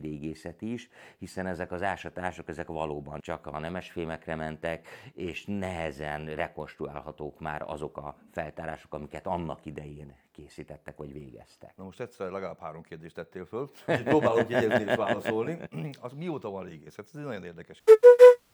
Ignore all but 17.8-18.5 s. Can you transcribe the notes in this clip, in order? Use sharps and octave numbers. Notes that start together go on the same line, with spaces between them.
A4
B4
B4